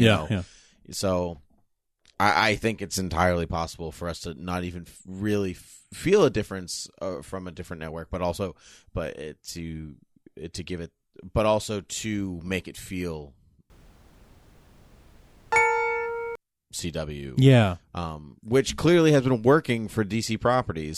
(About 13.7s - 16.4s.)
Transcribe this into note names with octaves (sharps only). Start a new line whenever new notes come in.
A#4 A5 A#5 F6 C#7